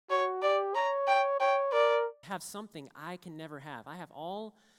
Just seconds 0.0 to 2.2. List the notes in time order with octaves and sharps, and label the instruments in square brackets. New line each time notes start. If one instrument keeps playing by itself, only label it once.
[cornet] F#4 [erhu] C#5
[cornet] G4 [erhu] D5
[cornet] C#5 [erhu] A#5
[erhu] G5
[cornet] C#5 [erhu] G5
[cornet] A#4 [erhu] D5